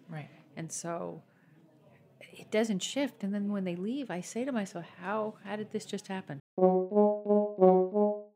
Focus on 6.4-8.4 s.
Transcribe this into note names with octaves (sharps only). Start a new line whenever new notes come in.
F#3
G#3
G#3
F#3
G#3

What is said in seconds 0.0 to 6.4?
right. And so it doesn't shift. And then when they leave, I say to myself, how, how did this just happen?